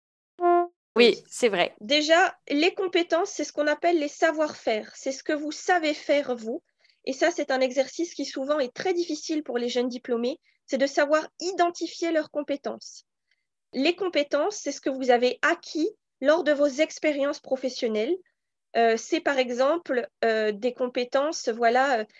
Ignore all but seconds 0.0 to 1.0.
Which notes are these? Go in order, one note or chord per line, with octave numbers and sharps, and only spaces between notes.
F4